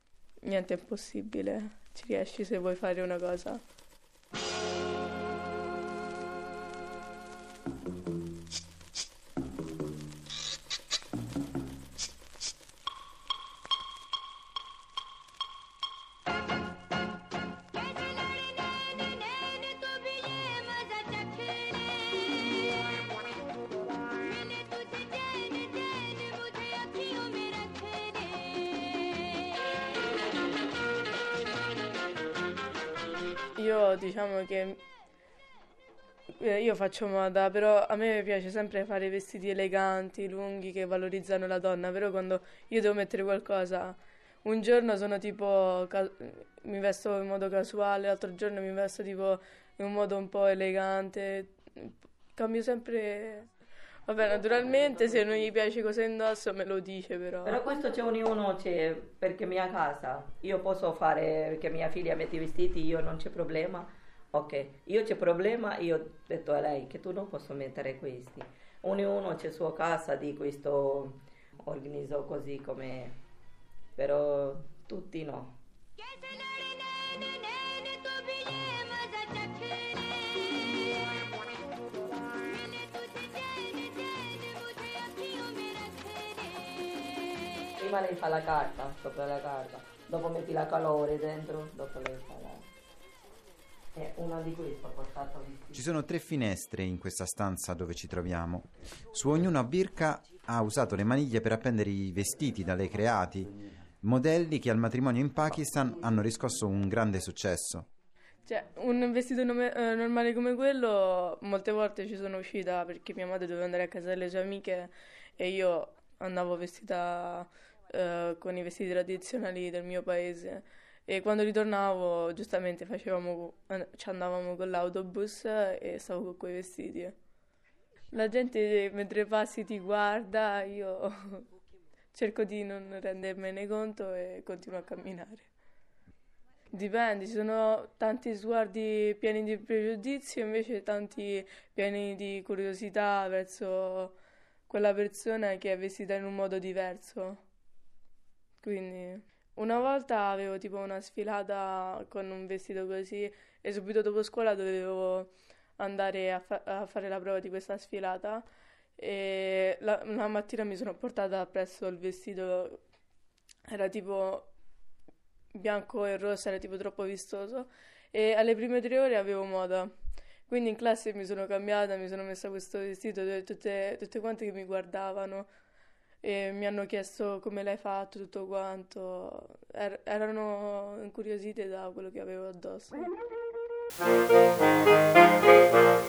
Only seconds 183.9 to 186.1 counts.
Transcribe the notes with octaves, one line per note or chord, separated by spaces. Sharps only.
A#2 F3
A#2 F3 A#4
G#2 D#3
G#2 D#3 G#4
G#2 F3 F4
A#2 F3 G#4
A#2 F3